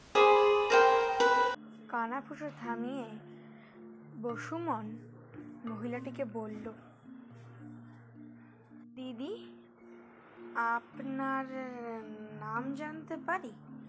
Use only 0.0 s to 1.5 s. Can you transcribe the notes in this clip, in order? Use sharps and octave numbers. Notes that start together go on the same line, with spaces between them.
G#4 C5 D5 B5
A#4 C5 G5
B4